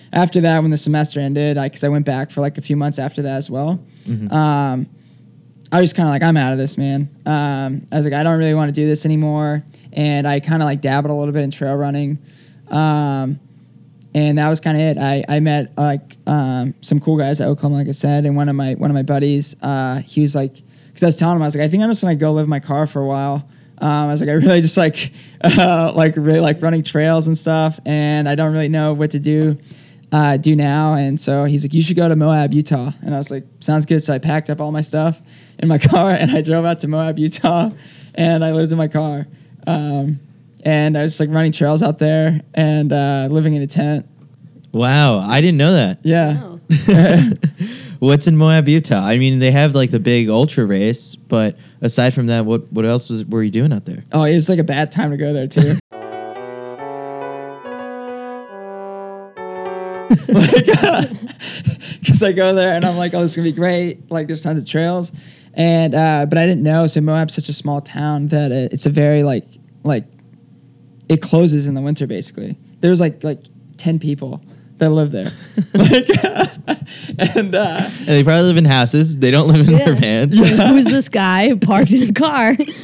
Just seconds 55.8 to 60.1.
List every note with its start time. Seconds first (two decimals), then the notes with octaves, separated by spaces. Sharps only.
55.92 A2 F#4
56.02 G4
56.12 F#4
56.35 B2 G4
56.78 C#3 A4
57.21 B4
57.65 B3 C#5
57.72 B4
57.79 C#5
58.08 B4
58.50 G3
59.37 F#3 A4
59.56 A4
59.65 G4
59.94 A4